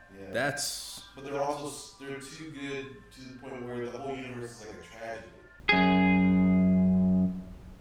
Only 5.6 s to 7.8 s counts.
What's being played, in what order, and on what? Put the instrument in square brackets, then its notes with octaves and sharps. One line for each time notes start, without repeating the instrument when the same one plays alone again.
[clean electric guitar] F#2 G#4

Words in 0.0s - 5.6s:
Yeah, That's but they're also they're too good to the point where the whole universe is like a tragedy.